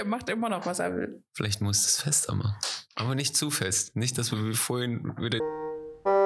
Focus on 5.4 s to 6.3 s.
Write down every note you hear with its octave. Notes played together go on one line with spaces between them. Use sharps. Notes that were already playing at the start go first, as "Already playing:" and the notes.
Already playing: D#3
G3